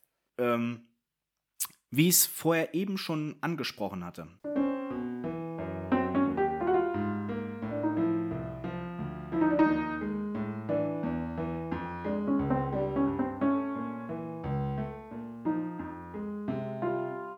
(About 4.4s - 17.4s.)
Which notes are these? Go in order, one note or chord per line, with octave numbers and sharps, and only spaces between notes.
D4
C4 C#4
B2
E3
F#2
F#3 C4
C#4
D#2
G4
G3 F4
F#4
F4
G#2
A#3
A2
D4
D#4
F3 E4
C2
F3
D2
F3 E4
D#4
D4
D#4
D#2
G#3
A2
E3 D4
E2
E3
F2
G#3 D4
C#4
C#2
C4
G3 D4
C#4
G2
C4
A3 C#4
A#2
E3
C#2
A3
A#2
F3 D#4
F2
G#3
C3
G3 F4